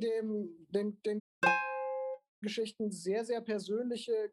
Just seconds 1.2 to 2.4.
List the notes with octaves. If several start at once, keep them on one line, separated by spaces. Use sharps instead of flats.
C5 G#5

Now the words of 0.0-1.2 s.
dem, den, den,